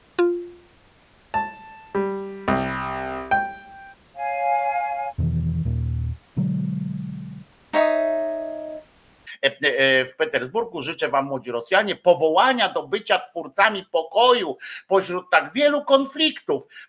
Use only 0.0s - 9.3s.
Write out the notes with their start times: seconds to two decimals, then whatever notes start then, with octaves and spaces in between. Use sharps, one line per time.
0.19 F4
1.34 A5
1.95 G3
2.48 C2
3.31 G5
4.15 C#5 F5 G#5
5.18 E2 B2 D#3 E3
5.65 D#2 A#2
6.37 B2 D3 F#3 G#3
7.73 D#4 C#5 E5 D#6